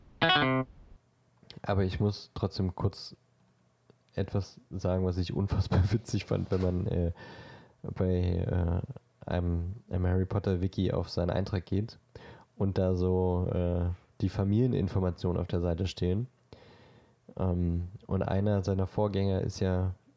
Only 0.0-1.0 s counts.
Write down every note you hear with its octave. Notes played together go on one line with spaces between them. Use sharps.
E3
F#4
D3
C3